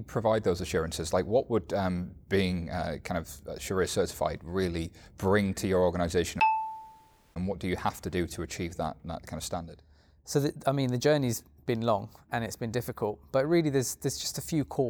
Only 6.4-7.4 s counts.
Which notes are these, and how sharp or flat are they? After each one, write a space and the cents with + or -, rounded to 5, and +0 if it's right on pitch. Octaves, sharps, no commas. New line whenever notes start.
A5 +0